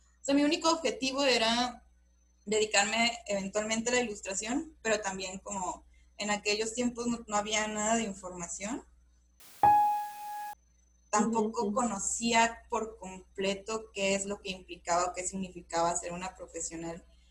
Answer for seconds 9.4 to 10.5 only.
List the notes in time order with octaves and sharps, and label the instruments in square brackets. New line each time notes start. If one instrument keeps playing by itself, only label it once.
[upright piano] G#5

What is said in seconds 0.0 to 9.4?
O sea, mi único objetivo era dedicarme eventualmente a la ilustración, pero también como en aquellos tiempos no, había nada de información,